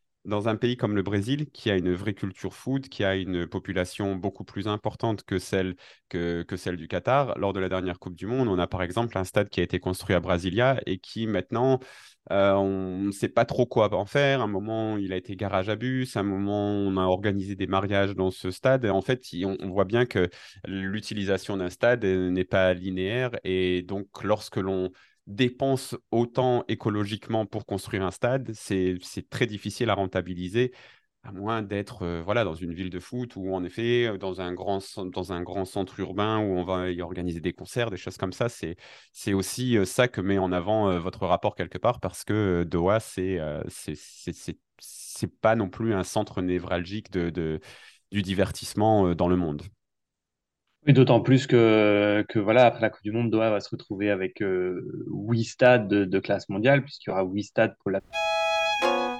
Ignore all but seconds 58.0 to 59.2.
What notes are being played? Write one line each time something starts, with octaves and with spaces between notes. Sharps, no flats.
E5 G#5
F3 B3 C#4 C#5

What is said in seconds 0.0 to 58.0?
dans un pays comme le Brésil, qui a une vraie culture food, qui a une population beaucoup plus importante que celle, que, que, celle du Qatar, lors de la dernière Coupe du Monde, on a par exemple un stade qui a été construit à Brasilia et qui maintenant, euh, on ne sait pas trop quoi en faire. un moment, il a été garage à bus. un moment, on a organisé des mariages dans ce stade. Et en fait, on, on voit bien que l'utilisation d'un stade n'est pas linéaire. Et donc, lorsque l'on dépense autant écologiquement pour construire un stade, c'est très difficile à rentabiliser, à moins d'être euh, voilà, dans une ville de foot ou en effet euh, dans un, grand, dans un grand centre urbain où on va y organiser des concerts, des choses comme ça. C'est aussi euh, ça que met en avant votre rapport quelque part parce que Doha, c'est c'est pas non plus un centre névralgique de, de du divertissement dans le monde. Oui, d'autant plus que, que voilà, après la Coupe du Monde, Doha va se retrouver avec euh, huit stades de, de, classe mondiale, puisqu'il y aura huit stades pour la